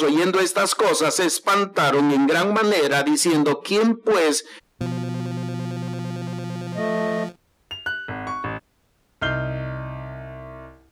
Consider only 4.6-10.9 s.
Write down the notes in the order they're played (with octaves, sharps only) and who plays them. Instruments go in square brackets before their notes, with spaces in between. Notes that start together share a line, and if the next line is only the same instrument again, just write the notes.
[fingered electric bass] B2 [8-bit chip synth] F3
[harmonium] A3 D#5
[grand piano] F7
F#6
G#1
C#6
A1
C2 D#4 F6 G6 C7 G7